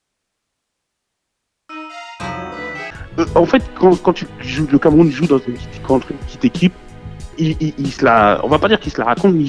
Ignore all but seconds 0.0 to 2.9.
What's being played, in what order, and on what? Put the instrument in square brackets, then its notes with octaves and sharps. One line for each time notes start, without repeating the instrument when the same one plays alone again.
[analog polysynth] D#4 [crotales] E6 D#7
[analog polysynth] F5 A#5
[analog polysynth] C2 F2 F#3 [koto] F3 D#4 E4 [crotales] G6 F#7
[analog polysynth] D2 D3 B4 [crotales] D#6 B6
[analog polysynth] G#4 E5 G5 [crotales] D#6 C#7 E7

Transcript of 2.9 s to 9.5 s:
euh, en fait, quand, quand tu joues, le Cameroun joue dans une petite, contre une petite équipe, il, il- il se la, on va pas dire qu'il se la raconte, mais il